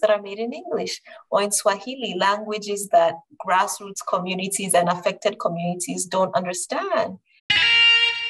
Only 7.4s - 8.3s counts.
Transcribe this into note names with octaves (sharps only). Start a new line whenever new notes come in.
G#4
E4
A#4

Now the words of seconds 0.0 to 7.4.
that are made in english or in swahili languages that grassroots communities and affected communities don't understand